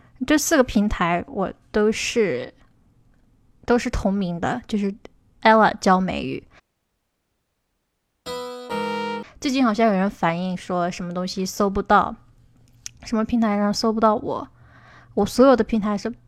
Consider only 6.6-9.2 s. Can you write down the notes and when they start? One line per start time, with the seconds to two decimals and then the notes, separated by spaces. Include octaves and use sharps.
8.26 B3 E4
8.70 G#2 E3 A#4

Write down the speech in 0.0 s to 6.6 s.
这四个平台我都是都是同名的，就是 Ella 教美语。